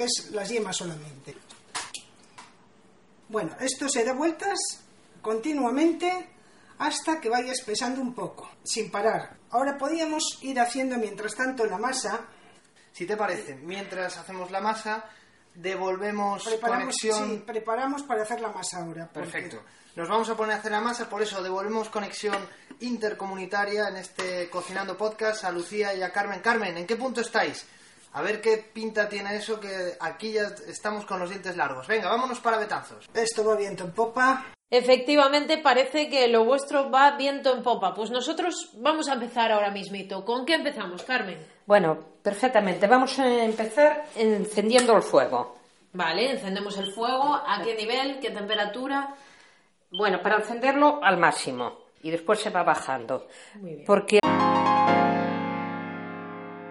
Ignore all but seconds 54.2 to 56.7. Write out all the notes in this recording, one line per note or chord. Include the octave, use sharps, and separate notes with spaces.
G#2 F3 C4 D#4 A#5 C#6
G#5 C6
A#5 C#6
G#5 C6
G#5 C6
G#2 F3 A#3 C#4 F4 F5 G#5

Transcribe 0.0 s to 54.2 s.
es las yemas solamente. Bueno, esto se da vueltas continuamente hasta que vaya espesando un poco, sin parar. Ahora podíamos ir haciendo mientras tanto la masa. Si te parece, mientras hacemos la masa, devolvemos Preparamos, conexión. sí, preparamos para hacer la masa ahora. porque- Perfecto. Nos vamos a poner a hacer la masa, por eso devolvemos conexión intercomunitaria en este Cocinando Podcast a Lucía y a Carmen. Carmen, ¿en qué punto estáis? A ver qué pinta tiene eso, que aquí ya estamos con los dientes largos. Venga, vámonos para Betanzos. Esto va viento en popa. Efectivamente, parece que lo vuestro va viento en popa. Pues nosotros vamos a empezar ahora mismito. ¿Con qué empezamos, Carmen? Bueno, perfectamente. Vamos a empezar encendiendo el fuego. Vale, encendemos el fuego. ¿A qué nivel? ¿Qué temperatura? Bueno, para encenderlo al máximo y después se va bajando. Muy bien. Porque